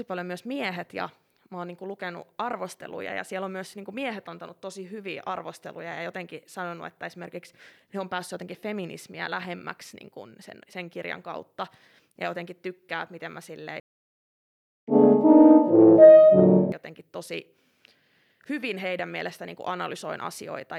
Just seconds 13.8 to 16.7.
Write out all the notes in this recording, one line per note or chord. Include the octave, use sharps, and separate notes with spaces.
D3 G#3 A3 B3 D4 G#4
A#3 B3 D4 D#4
A2 E3 F3
D#5
F2 A#2 D3 F#3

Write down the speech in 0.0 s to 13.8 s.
paljon myös miehet ja mä oon niin kuin lukenut arvosteluja ja siellä on myös niin kuin miehet antanut tosi hyviä arvosteluja ja jotenkin sanonut, että esimerkiksi he on päässyt jotenkin feminismiä lähemmäksi niin kuin sen, sen kirjan kautta ja jotenkin tykkää, että miten mä silleen